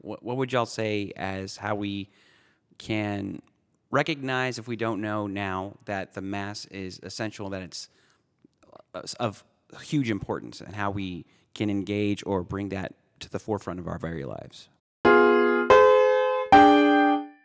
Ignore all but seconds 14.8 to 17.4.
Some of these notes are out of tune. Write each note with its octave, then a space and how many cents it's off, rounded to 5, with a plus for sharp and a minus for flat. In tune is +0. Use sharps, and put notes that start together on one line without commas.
B3 +0 F4 +5 G#4 +0
G#4 +40 C5 -35
D4 -5 G#4 -5 G5 +0